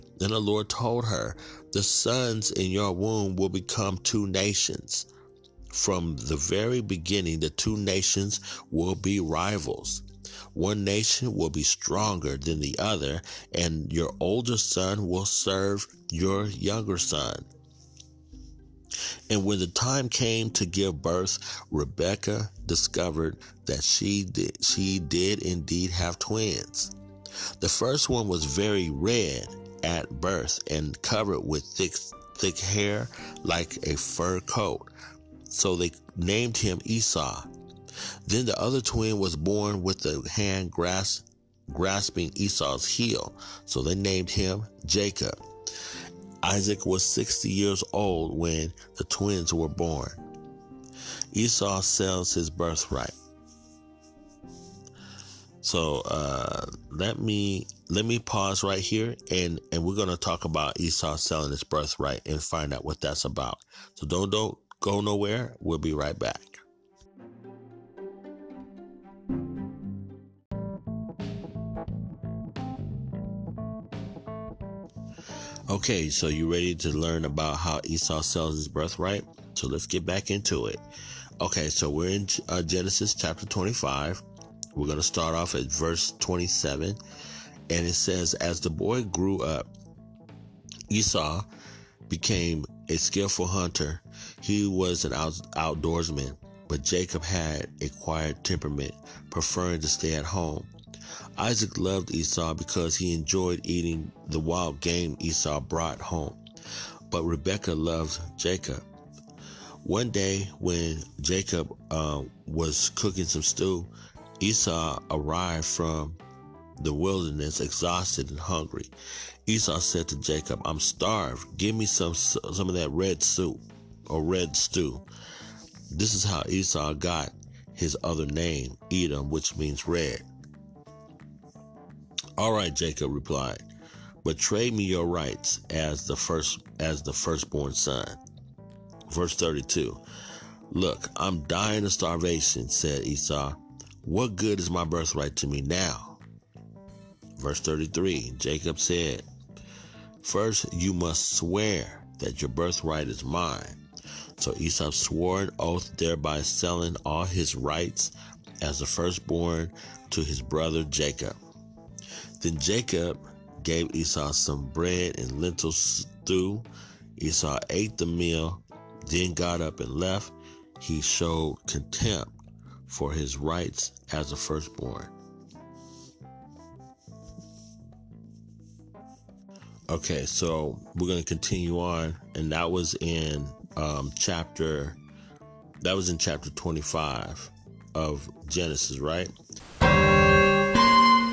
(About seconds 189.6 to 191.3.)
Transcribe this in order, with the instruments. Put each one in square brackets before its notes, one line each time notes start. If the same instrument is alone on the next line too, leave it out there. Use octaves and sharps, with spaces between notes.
[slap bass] F#1 D#2 D3 [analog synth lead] G3 [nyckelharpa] C5 C#5
[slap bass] A#3 [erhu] C6 [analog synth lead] F#6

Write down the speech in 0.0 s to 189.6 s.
Then the Lord told her, The sons in your womb will become two nations. From the very beginning, the two nations will be rivals. One nation will be stronger than the other, and your older son will serve your younger son. And when the time came to give birth, Rebecca discovered that she did, she did indeed have twins. The first one was very red at birth and covered with thick, thick hair like a fur coat. So they named him Esau. Then the other twin was born with the hand grasp, grasping Esau's heel. So they named him Jacob. Isaac was 60 years old when the twins were born. Esau sells his birthright. So uh, let me let me pause right here and and we're going to talk about Esau selling his birthright and find out what that's about. So don't don't go nowhere. We'll be right back. Okay, so you ready to learn about how Esau sells his birthright? So let's get back into it. Okay, so we're in uh, Genesis chapter 25. We're going to start off at verse 27. And it says, As the boy grew up, Esau became a skillful hunter. He was an out- outdoorsman, but Jacob had a quiet temperament, preferring to stay at home. Isaac loved Esau because he enjoyed eating the wild game Esau brought home. But Rebekah loved Jacob. One day, when Jacob uh, was cooking some stew, Esau arrived from the wilderness, exhausted and hungry. Esau said to Jacob, I'm starved. Give me some, some of that red soup or red stew. This is how Esau got his other name, Edom, which means red. All right, Jacob replied, but trade me your rights as the first, as the firstborn son. Verse 32. Look, I'm dying of starvation, said Esau. What good is my birthright to me now? Verse 33 Jacob said, First you must swear that your birthright is mine. So Esau swore an oath, thereby selling all his rights as the firstborn to his brother Jacob. Then Jacob gave Esau some bread and lentil stew. Esau ate the meal, then got up and left. He showed contempt for his rights as a firstborn. Okay, so we're going to continue on, and that was in um, chapter that was in chapter 25 of Genesis, right?